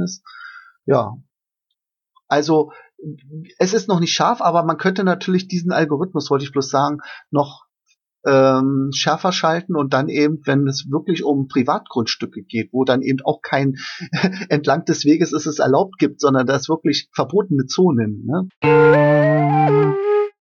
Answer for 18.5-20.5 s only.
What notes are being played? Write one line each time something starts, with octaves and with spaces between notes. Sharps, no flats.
D3 A#4
D5
D#5
F5
G#5
G5
G#4
G4
G#4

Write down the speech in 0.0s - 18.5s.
ist. Ja. Also es ist noch nicht scharf, aber man könnte natürlich diesen Algorithmus, wollte ich bloß sagen, noch ähm, schärfer schalten und dann eben, wenn es wirklich um Privatgrundstücke geht, wo dann eben auch kein entlang des Weges ist es erlaubt gibt, sondern da ist wirklich verbotene Zonen, ne?